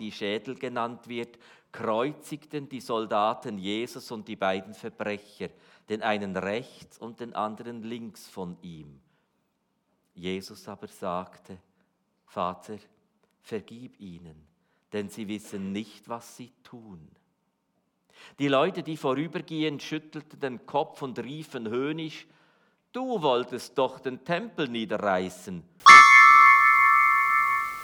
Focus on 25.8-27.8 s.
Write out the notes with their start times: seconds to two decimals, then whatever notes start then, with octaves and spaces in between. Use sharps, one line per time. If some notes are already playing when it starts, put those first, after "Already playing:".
25.86 C#6 D6 E6 A6 C7 C#7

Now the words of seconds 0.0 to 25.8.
die Schädel genannt wird, kreuzigten die Soldaten Jesus und die beiden Verbrecher, den einen rechts und den anderen links von ihm. Jesus aber sagte, Vater, vergib ihnen, denn sie wissen nicht, was sie tun. Die Leute, die vorübergehen, schüttelten den Kopf und riefen höhnisch, du wolltest doch den Tempel niederreißen